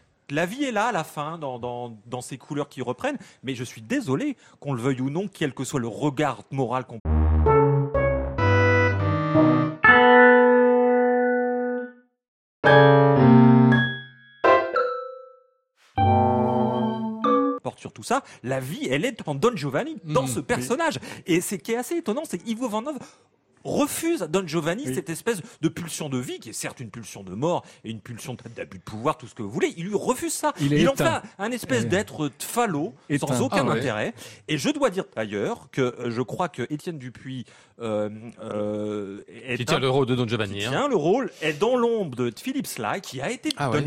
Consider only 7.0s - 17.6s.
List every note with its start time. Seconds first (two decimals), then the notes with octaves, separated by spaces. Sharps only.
7.05 D#2
7.46 C#3 A4
7.94 C2 C#5
8.38 G2 B3 E4 B4
8.99 D#3 D4
9.35 B2 D#4
9.84 B3 A4
12.64 C#3 A4 D5 G#5 G6 G#6
13.16 C3 A#3
13.72 G#6
14.44 F4 G4 C5 E5 G5
14.74 B4 C5 E6
15.98 G2 B2 A3 G5
17.24 C#4 B4 D6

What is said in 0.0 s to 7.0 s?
la vie est là à la fin, dans, dans, dans ces couleurs qui reprennent, mais je suis désolé, qu'on le veuille ou non, quel que soit le regard moral qu'on